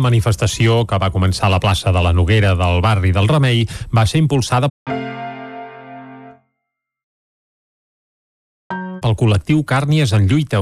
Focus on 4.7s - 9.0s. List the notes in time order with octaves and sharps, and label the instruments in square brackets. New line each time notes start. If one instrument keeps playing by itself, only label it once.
[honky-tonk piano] C3 A3 F5
[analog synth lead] F#3 [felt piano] A#5 G6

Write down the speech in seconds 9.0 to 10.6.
pel col·lectiu Càrnies en lluita,